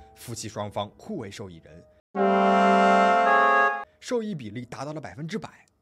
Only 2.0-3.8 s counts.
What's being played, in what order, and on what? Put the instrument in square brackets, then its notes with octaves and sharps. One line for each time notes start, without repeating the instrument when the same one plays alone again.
[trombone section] G3 [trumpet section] A3 C4 F5
[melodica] G#4 C#5